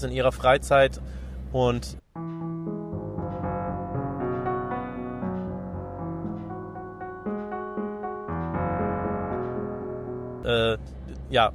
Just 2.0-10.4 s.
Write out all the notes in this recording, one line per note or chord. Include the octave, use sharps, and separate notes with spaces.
E3
E3
G#3
G#1
F#1
F#1
F#1
C#3
B2
F#4
B3
B2
F#2
F#1
F#1
E3
G#2
F#4
F#4
F#4
G#3
F#4
G#3
F#4
E2
F#1
G#3
G#3
B2
G#3
B2
B2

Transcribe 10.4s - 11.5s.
äh, ja,